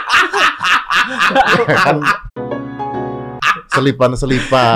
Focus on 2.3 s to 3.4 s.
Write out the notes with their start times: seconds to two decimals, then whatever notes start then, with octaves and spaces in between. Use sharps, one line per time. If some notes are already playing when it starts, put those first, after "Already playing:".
2.36 C#2 B2 G#3 B3 B4
2.51 C#4 C#5
2.79 G#4 G#5
2.93 C#2 B2 G#3 F#4 F#5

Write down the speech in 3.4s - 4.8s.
selipan-selipan.